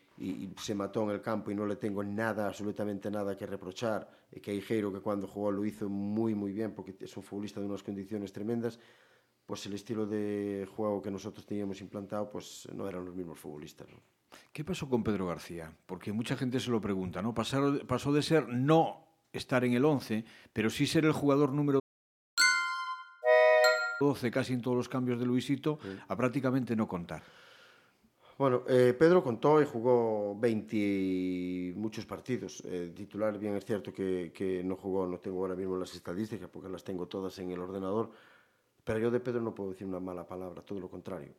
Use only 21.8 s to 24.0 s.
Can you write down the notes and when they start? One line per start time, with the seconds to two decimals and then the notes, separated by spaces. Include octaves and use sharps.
22.38 C6 F6 F#6 C7
23.23 B4 D#5 F#5
23.64 F6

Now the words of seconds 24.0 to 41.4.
12 casi en todos los cambios de Luisito, sí. a prácticamente no contar. Bueno, eh, Pedro contó y jugó 20 muchos partidos. Eh, titular, bien es cierto que, que no jugó, no tengo ahora mismo las estadísticas porque las tengo todas en el ordenador, Pero yo de Pedro no puedo decir una mala palabra, todo lo contrario.